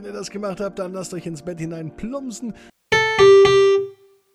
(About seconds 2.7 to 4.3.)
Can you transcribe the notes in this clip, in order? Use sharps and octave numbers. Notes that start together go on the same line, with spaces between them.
A4
G4
G4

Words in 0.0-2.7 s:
ihr das gemacht habt, dann lasst euch ins Bett hinein plumpsen